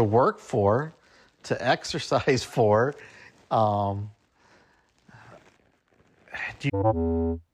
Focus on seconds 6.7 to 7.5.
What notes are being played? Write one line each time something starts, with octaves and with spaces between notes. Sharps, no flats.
G2
A2
E2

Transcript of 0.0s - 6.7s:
work for, to exercise for. Um, do